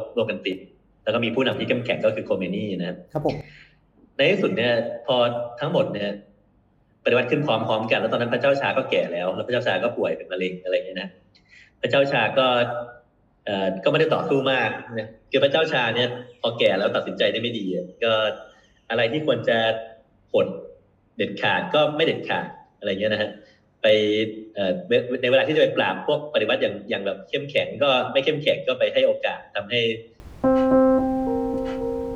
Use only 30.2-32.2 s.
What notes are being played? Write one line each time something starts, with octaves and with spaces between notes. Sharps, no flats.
C4
C4
C4
A#4
C4
A#4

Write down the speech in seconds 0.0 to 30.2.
รวมกันติดแล้วก็มีผู้นำที่เข้มแข็งก็คือโคเมนีนะครับครับผมในที่สุดเนี่ยพอทั้งหมดเนี่ยปฏิวัติขึ้นพร้อมๆกัน แล้วตอนนั้นพระเจ้าชาก็แก่แล้ว แล้วพระเจ้าชาก็ป่วยเป็นมะเร็งอะไรอย่างเงี้ยนะพระเจ้าชาก็เอ่อก็ไม่ได้ต่อสู้มากนะคือพระเจ้าชาเนี่ยพอแก่แล้วตัดสินใจได้ไม่ดีอะก็อะไรที่ควรจะผลเด็ดขาดก็ไม่เด็ดขาดอะไรเงี้ยนะฮะไปเอ่อในในเวลาที่จะไปปราบพวกปฏิวัติอย่างอย่างแบบเข้มแข็งก็ไม่เข้มแข็งก็ไปให้โอกาสทำให้